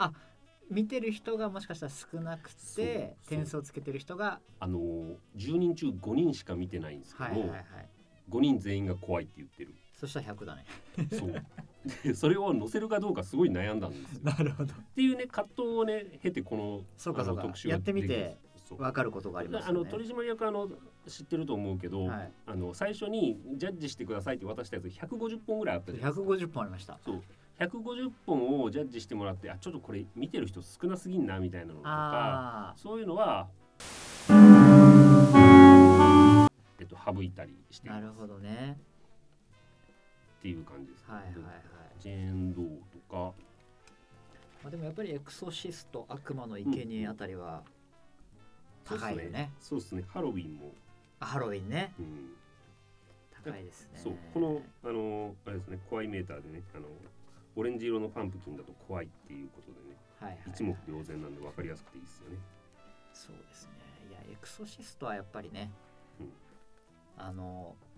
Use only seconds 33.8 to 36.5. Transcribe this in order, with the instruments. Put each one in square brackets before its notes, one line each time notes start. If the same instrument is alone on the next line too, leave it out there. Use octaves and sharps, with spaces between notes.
[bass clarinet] G3 [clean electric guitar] G#3 B3 D4
[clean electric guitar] C2 C#3 D4
[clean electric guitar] F#2 A2 F#4 [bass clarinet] C#4
[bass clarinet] D4